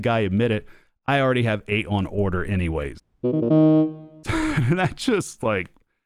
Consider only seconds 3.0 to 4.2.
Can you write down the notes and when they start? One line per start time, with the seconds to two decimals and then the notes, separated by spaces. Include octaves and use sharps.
3.24 B2
3.32 D#3
3.41 A#2
3.50 D#3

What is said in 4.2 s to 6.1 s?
that just like